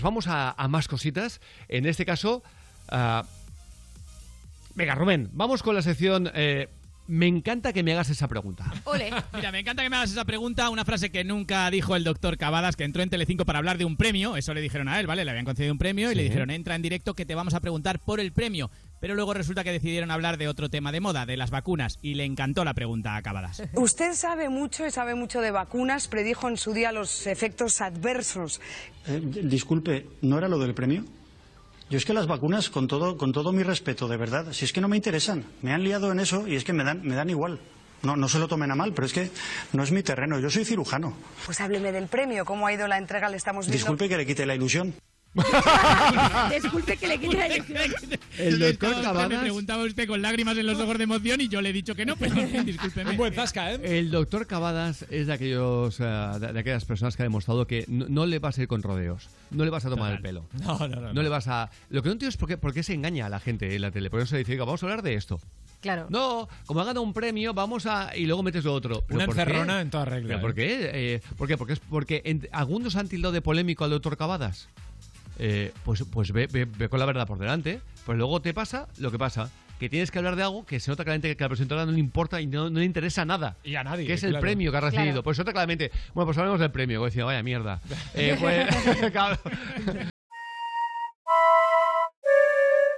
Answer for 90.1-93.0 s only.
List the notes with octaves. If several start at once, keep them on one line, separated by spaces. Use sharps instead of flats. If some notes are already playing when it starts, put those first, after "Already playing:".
A#5
E5 B5 C6 E6
C#5 D5